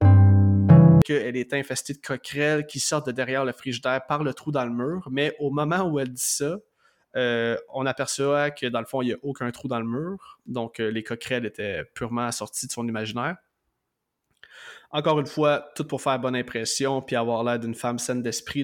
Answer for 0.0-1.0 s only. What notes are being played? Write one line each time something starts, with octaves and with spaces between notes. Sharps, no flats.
G2 C4
C#3 E3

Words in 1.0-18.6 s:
qu'elle est infestée de coquerelles qui sortent de derrière le frigidaire par le trou dans le mur. Mais au moment où elle dit ça, on aperçoit que dans le fond, il n'y a aucun trou dans le mur. Donc, les coquerelles étaient purement sorties de son imaginaire. Encore une fois, tout pour faire bonne impression puis avoir l'air d'une femme saine d'esprit